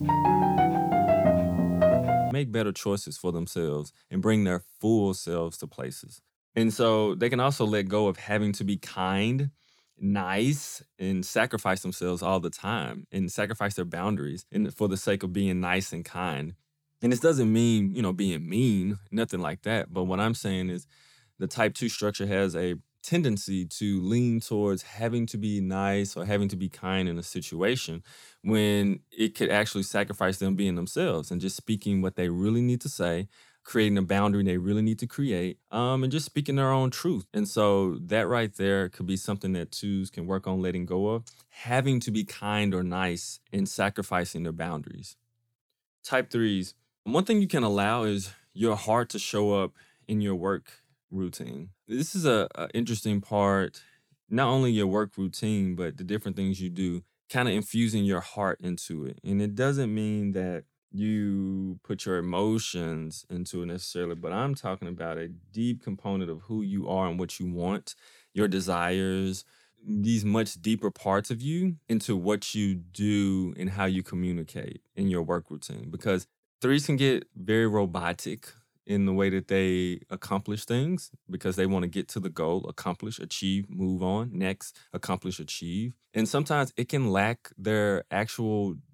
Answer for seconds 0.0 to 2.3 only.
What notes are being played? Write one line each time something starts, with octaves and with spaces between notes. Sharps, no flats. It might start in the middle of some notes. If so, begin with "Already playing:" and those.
Already playing: F2 D3
A#5
F#3 G#5
G5
E3 F#5
G5
G2 F5
E5
F2 D#5
F2
D#5
B2 E5
F5